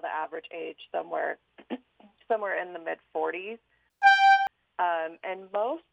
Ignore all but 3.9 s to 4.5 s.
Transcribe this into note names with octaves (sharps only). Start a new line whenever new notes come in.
G5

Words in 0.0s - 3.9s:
the average age somewhere somewhere in the mid 40s,